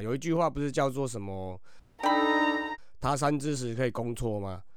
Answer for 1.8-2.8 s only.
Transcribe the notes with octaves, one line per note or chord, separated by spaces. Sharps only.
D4 D#4 A4 G5 A#5 B5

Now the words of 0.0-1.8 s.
有一句话不是叫做什么